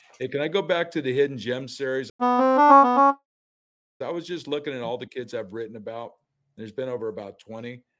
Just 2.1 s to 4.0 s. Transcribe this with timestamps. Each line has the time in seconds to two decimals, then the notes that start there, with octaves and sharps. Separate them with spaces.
2.21 B3
2.38 C4
2.57 D4
2.69 C#4
2.83 B3
2.96 C#4